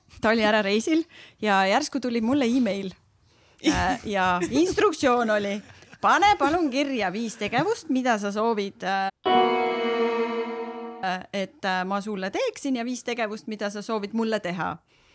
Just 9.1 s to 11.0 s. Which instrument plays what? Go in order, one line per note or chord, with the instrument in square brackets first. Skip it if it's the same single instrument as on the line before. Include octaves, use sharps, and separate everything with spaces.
[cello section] A#3 [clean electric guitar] B3 E4 [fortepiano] F#4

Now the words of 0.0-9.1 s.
ta oli ära reisil ja järsku tuli mulle email. Äh, ja instruktsioon oli, pane palun kirja viis tegevust, mida sa soovid,